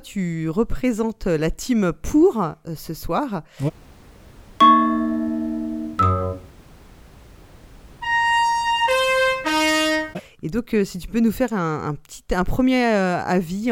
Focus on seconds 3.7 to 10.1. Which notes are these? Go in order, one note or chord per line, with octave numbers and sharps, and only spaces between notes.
A#3 D#4 E5 C#6
F#2 D#6 E6
A#5
C5
D#4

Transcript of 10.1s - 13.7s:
Et donc, si tu peux nous faire un, petit, un premier avis